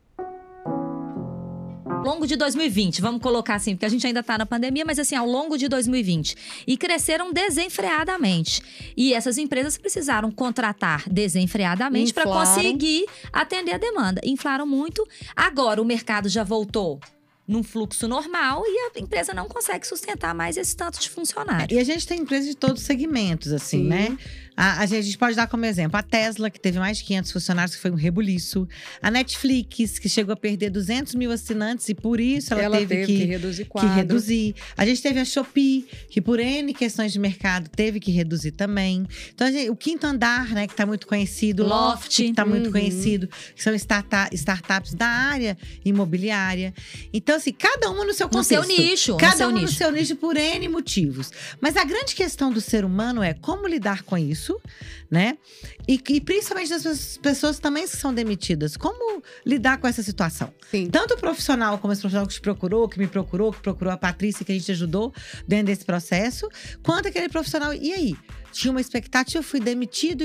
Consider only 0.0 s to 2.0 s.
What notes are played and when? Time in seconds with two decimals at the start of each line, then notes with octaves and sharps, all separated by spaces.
0.19 F#4
0.65 E3 B3 C#4
1.16 F1
1.86 C3 F3